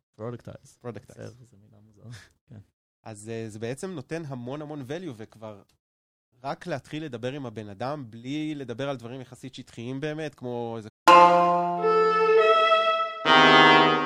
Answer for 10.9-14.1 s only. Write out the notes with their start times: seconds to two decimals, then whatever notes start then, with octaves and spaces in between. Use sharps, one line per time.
11.08 F3
11.81 A4
12.40 E5
13.26 E2 C3 D#3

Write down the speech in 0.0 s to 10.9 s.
productize. productize. זה מילה מוזרה, כן. אז uh, זה בעצם נותן המון המון value, וכבר רק להתחיל לדבר עם הבן אדם בלי לדבר על דברים יחסית שטחיים באמת, כמו איזה